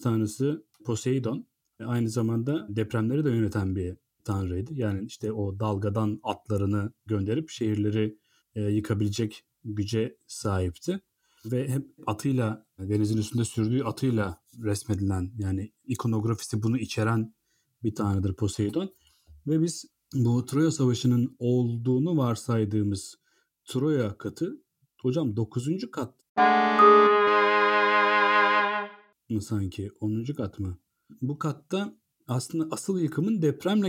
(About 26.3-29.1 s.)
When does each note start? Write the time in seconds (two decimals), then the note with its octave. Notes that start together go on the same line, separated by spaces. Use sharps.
26.38 G#3 A3 D4 F#5
26.79 G#4 D#6
27.27 D#4 C5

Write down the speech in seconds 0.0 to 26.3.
tanrısı Poseidon aynı zamanda depremleri de yöneten bir tanrıydı. Yani işte o dalgadan atlarını gönderip şehirleri e, yıkabilecek güce sahipti. Ve hep atıyla denizin üstünde sürdüğü atıyla resmedilen yani ikonografisi bunu içeren bir tanrıdır Poseidon. Ve biz bu Troya Savaşı'nın olduğunu varsaydığımız Troya katı hocam 9. kat